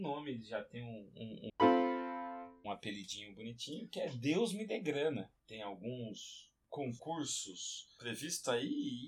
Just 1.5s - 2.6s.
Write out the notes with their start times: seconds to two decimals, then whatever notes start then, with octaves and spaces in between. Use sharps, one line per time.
1.60 C4 F4 A4 B5